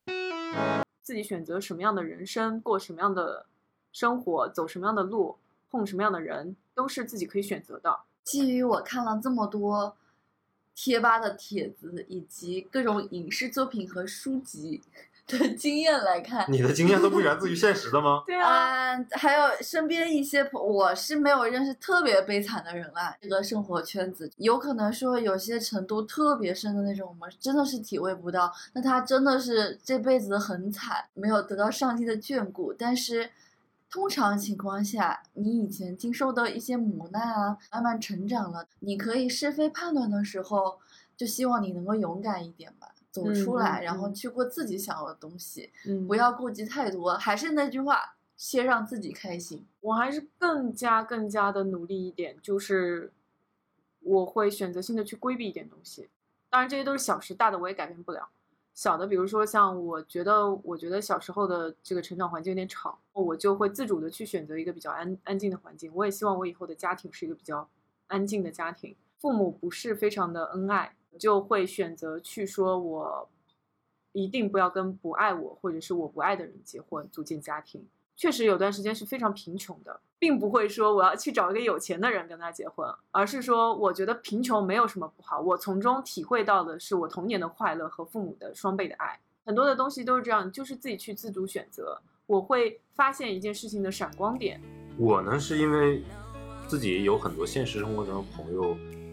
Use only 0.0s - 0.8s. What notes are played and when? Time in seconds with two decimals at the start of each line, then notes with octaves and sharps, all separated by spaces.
0.08 F#4
0.31 E4
0.53 A2 E3 G#3 C#4 D#4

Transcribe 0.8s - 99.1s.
自己选择什么样的人生，过什么样的生活，走什么样的路，碰什么样的人，都是自己可以选择的。基于我看了这么多贴吧的帖子，以及各种影视作品和书籍的经验来看，你的经验都不源自于现实的吗？对啊，嗯，还有身边一些朋，我是没有认识特别悲惨的人啊。这个生活圈子有可能说有些程度特别深的那种，我们真的是体会不到。那他真的是这辈子很惨，没有得到上帝的眷顾。但是通常情况下，你以前经受的一些磨难啊，慢慢成长了，你可以是非判断的时候，就希望你能够勇敢一点吧。走出来，然后嗯去过自己想要的东西，嗯，不要顾及太多。还是那句话，先让自己开心。我还是更加更加的努力一点，就是我会选择性的去规避一点东西。当然，这些都是小事，大的我也改变不了。小的，比如说像我觉得，我觉得小时候的这个成长环境有点吵，我就会自主的去选择一个比较安安静的环境。我也希望我以后的家庭是一个比较安静的家庭，父母不是非常的恩爱，就会选择去说我一定不要跟不爱我或者是我不爱的人结婚，组建家庭。确实有段时间是非常贫穷的，并不会说我要去找一个有钱的人跟他结婚，而是说我觉得贫穷没有什么不好，我从中体会到的是我童年的快乐和父母的双倍的爱。很多的东西都是这样，就是自己去自主选择。我会发现一件事情的闪光点，我呢，是因为自己有很多现实生活中的朋友，